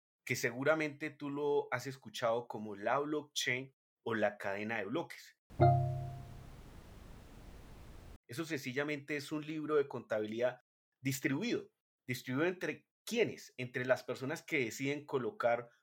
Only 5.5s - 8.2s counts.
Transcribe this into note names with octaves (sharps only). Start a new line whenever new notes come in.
G2 C3 F4 D#5 F5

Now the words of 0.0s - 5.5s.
que seguramente tú lo has escuchado como la blockchain o la cadena de bloques.